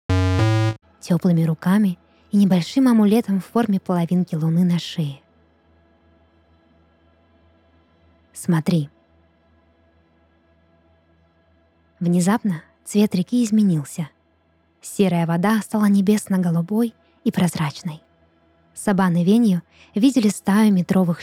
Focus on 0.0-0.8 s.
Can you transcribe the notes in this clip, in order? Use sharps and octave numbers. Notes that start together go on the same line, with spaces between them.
F#2
A2